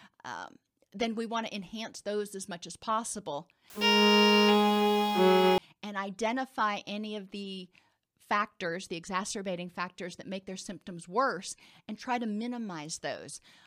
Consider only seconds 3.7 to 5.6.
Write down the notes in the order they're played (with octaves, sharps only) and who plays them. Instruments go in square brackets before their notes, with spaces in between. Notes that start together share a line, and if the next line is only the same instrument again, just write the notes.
[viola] G#3 [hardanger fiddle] A#4
[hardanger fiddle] G#4
[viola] F#3